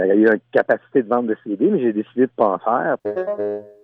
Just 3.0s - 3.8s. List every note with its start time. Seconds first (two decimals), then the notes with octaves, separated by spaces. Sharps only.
3.05 G#2
3.16 F#3
3.27 G#3
3.38 G#2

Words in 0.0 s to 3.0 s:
a eu une capacité de vente de CD, mais j'ai décidé de pas en faire